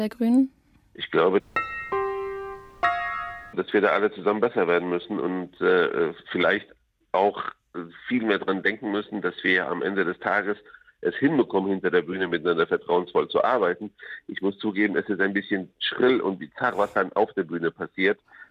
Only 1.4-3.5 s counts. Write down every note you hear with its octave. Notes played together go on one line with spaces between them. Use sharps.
E6 A#6 C7 E7
G4 C6
F5 C#6 D#6 E6 G#6 A#6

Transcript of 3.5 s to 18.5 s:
dass wir da alle zusammen besser werden müssen und äh, vielleicht auch viel mehr daran denken müssen, dass wir am Ende des Tages es hinbekommen, hinter der Bühne miteinander vertrauensvoll zu arbeiten. Ich muss zugeben, es ist ein bisschen schrill und bizarr, was dann auf der Bühne passiert.